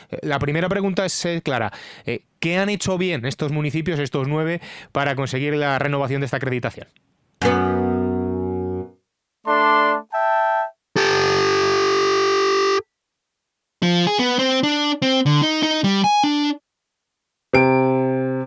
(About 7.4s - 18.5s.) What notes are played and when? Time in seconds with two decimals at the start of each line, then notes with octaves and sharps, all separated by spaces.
7.42 F#2 B3
9.46 A3 D4 D5 A5 C6
10.13 E5 G5 A5
10.96 G4 A4
13.83 F3
14.07 G#4
14.19 B3
14.39 C4
14.63 D4
15.02 C4
15.26 D3
15.42 D#4
15.63 D#4
15.84 G3
16.04 G#5
16.24 D4
17.53 C3 D7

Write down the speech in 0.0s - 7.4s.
Eh, la primera pregunta es eh, clara. ¿Qué han hecho bien estos municipios, estos nueve, para conseguir la renovación de esta acreditación?